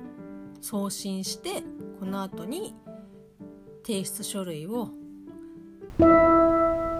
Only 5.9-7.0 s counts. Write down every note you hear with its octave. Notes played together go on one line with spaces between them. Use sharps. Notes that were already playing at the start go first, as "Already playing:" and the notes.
E4 E5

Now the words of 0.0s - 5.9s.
送信してこの後に提出書類を